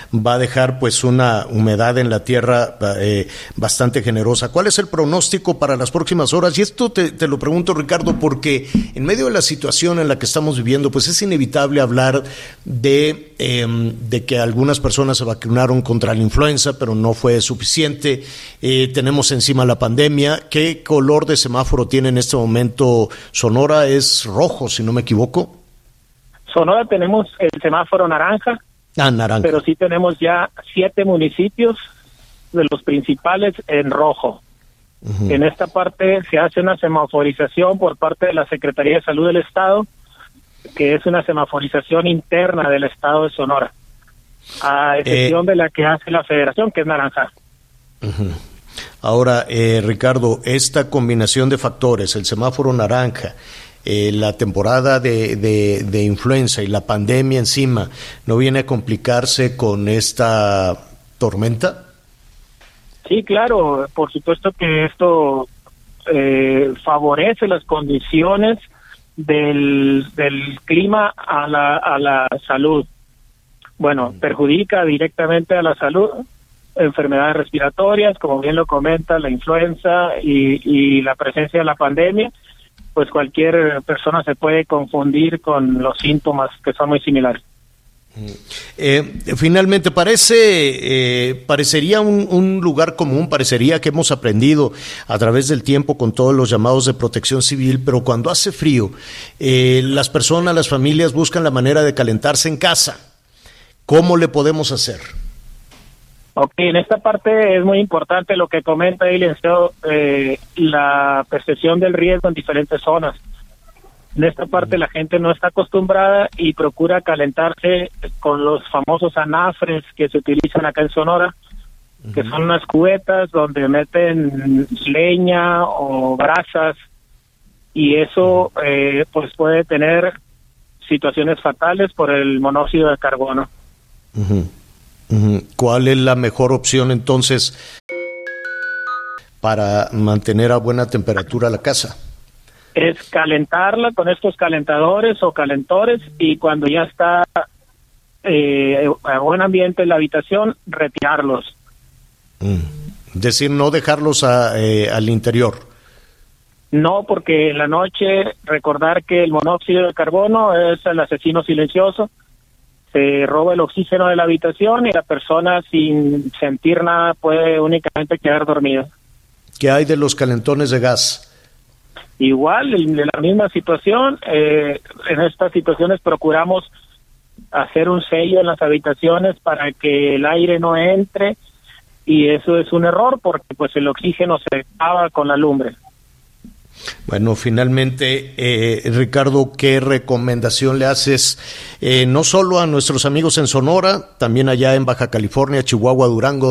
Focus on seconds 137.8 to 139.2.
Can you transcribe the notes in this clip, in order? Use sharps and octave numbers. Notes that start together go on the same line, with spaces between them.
F4 C5 C#7
G#6
F#6
F#6
D#6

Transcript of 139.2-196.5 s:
para mantener a buena temperatura la casa? Es calentarla con estos calentadores o calentores y cuando ya está eh, a buen ambiente en la habitación, retirarlos. Mm. Es decir, no dejarlos eh, al interior. No, porque en la noche recordar que el monóxido de carbono es el asesino silencioso se roba el oxígeno de la habitación y la persona sin sentir nada puede únicamente quedar dormida. ¿Qué hay de los calentones de gas? Igual, en la misma situación, eh, en estas situaciones procuramos hacer un sello en las habitaciones para que el aire no entre y eso es un error porque pues el oxígeno se acaba con la lumbre. Bueno, finalmente, eh, Ricardo, ¿qué recomendación le haces eh, no solo a nuestros amigos en Sonora, también allá en Baja California, Chihuahua, Durango,